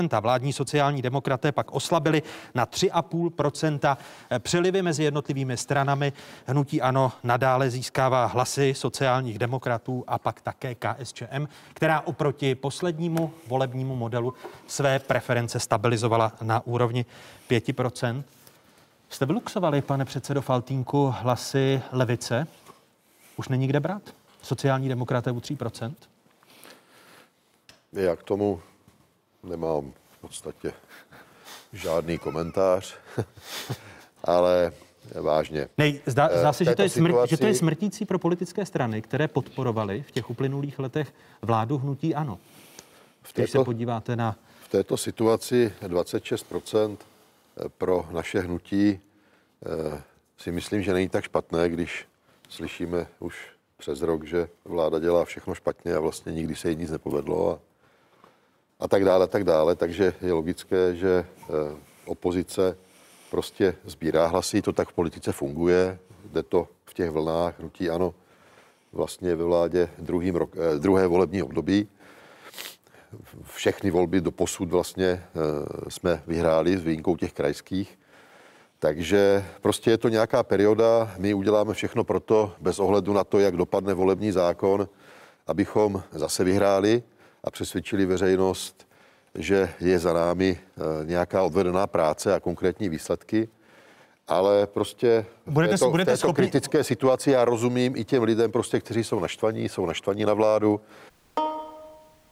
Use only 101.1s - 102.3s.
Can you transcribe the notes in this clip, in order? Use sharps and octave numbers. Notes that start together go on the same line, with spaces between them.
D#4